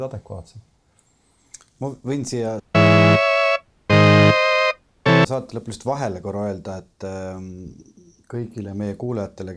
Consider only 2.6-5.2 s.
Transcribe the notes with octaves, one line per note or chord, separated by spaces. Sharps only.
G#2 E3 C#5 E5
G#2 D#3 C5 D#5
C3 E3 A4 C#5